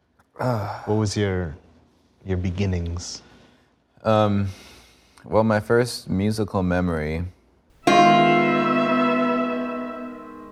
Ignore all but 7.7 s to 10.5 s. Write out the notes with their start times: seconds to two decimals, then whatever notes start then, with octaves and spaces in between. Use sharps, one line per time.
7.87 D#3 G#3 B3 F4 E5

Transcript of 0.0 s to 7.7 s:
what was your your beginnings? Um, well, my first musical memory,